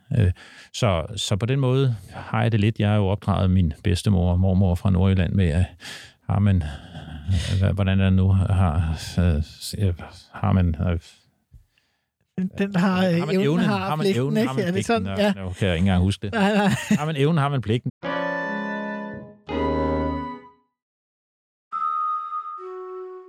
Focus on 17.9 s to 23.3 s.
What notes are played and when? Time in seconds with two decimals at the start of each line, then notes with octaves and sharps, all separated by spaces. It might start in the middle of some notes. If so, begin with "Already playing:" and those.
18.03 F3 C#4 B4 D5 A5
18.42 G#3
19.49 D#2 B3 C#4 G#4 B5
21.72 D#6 E6
22.58 F#4